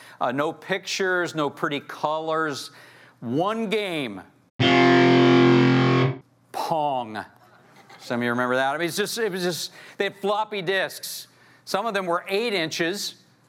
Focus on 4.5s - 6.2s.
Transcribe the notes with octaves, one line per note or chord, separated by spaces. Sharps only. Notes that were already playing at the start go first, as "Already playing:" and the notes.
C3 F4